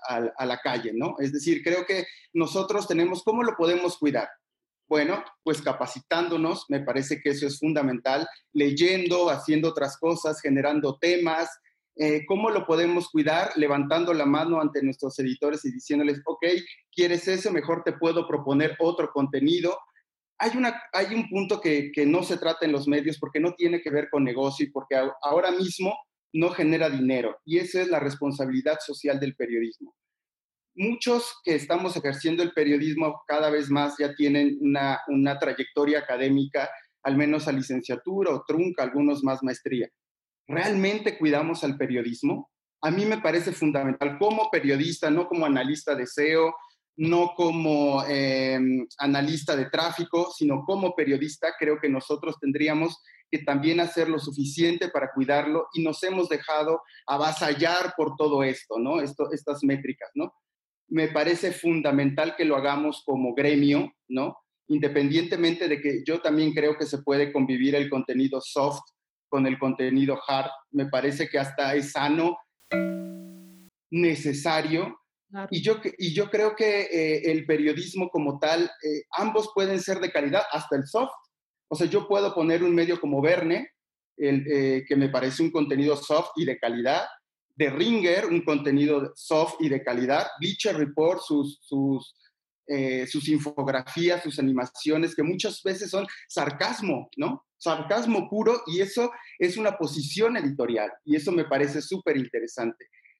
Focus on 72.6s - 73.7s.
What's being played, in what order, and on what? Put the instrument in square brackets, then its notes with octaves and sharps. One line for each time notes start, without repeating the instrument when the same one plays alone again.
[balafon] F#3 E4 D5